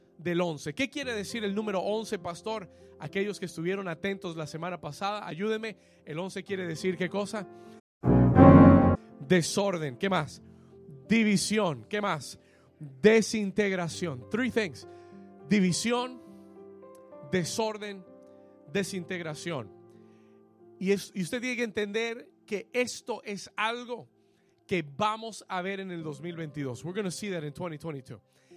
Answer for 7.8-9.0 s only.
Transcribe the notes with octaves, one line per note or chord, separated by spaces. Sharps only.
B1 C#3
F#1 F2 D#3 C4 C#4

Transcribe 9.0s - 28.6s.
Desorden. ¿Qué más? División. ¿Qué más? Desintegración. Three things. División, desorden, desintegración. Y, es, y usted tiene que entender que esto es algo que vamos a ver en el 2022. We're going to see that in 2022.